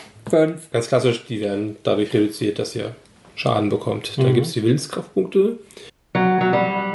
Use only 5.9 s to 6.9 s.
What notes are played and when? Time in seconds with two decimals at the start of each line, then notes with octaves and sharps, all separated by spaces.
6.15 F#3
6.41 F#3
6.53 G3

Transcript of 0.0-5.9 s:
5. Ganz klassisch, die werden dadurch reduziert, dass ihr Schaden bekommt. Dann gibt es die Willenskraftpunkte.